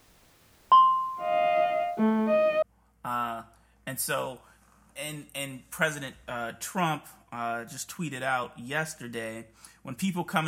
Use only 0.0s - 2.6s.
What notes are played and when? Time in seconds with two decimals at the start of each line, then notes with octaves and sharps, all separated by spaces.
0.72 C6
1.21 D#5 F5
1.98 A3
2.28 D#5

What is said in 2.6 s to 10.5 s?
Uh, and so, and and President uh, Trump uh, just tweeted out yesterday: when people come